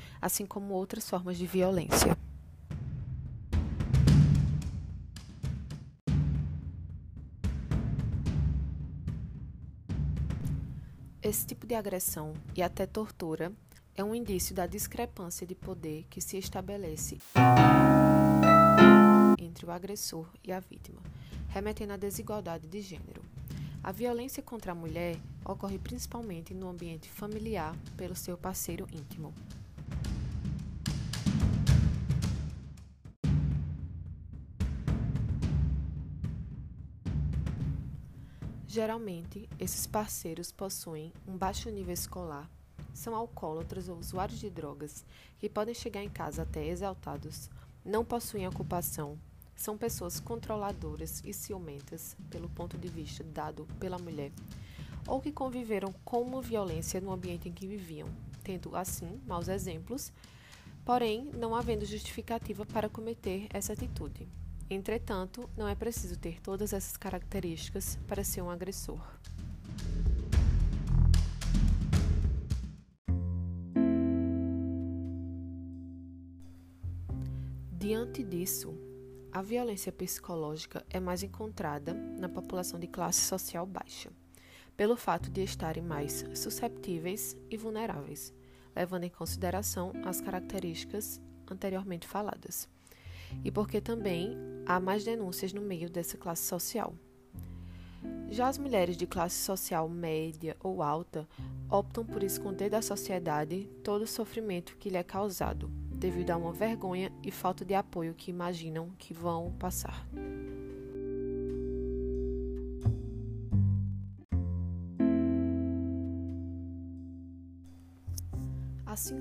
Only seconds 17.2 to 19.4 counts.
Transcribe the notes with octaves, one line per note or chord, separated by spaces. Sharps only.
B2 C4
C#2 D#4
E5 B6
G#3 C4 F4 A4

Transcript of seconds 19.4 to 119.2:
entre o agressor e a vítima, remetendo à desigualdade de gênero. A violência contra a mulher ocorre principalmente no ambiente familiar pelo seu parceiro íntimo. Geralmente, esses parceiros possuem um baixo nível escolar, são alcoólatras ou usuários de drogas, que podem chegar em casa até exaltados, não possuem ocupação, são pessoas controladoras e ciumentas pelo ponto de vista dado pela mulher, ou que conviveram com violência no ambiente em que viviam, tendo assim maus exemplos, porém não havendo justificativa para cometer essa atitude. Entretanto, não é preciso ter todas essas características para ser um agressor. Diante disso, a violência psicológica é mais encontrada na população de classe social baixa, pelo fato de estarem mais susceptíveis e vulneráveis, levando em consideração as características anteriormente faladas, e porque também há mais denúncias no meio dessa classe social. Já as mulheres de classe social média ou alta optam por esconder da sociedade todo o sofrimento que lhe é causado, devido a uma vergonha e falta de apoio que imaginam que vão passar. Assim